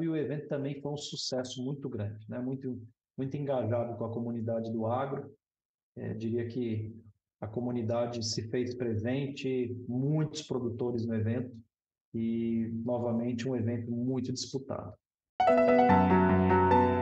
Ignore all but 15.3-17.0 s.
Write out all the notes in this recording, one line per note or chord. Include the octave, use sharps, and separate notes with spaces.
F#5
B3 E5
E5
B3 E5
F#5
F#2 A5
F#3
F#2
F#3
B3 A5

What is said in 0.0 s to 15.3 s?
e o evento também foi um sucesso muito grande, né? muito, muito engajado com a comunidade do agro. É, diria que a comunidade se fez presente, muitos produtores no evento e, novamente, um evento muito disputado.